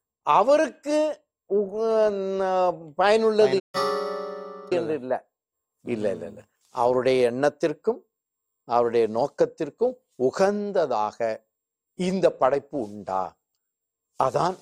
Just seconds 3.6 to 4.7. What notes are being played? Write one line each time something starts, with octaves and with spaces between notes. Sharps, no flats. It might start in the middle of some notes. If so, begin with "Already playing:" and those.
F#3 G3 C#4 D4 G#4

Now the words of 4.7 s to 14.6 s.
என்று இல்லை. இல்ல இல்ல இல்ல. அவருடைய எண்ணத்திற்கும் அவருடைய நோக்கத்திற்கும் உகந்ததாக இந்த படைப்பு உண்டா? அதான்